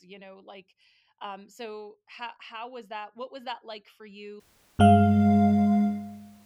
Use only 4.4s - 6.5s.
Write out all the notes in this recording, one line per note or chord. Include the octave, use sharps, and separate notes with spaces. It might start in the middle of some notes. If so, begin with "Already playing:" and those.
G2 G#3 F5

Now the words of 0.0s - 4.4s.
You know, like, um, so how how was that? What was that like for you?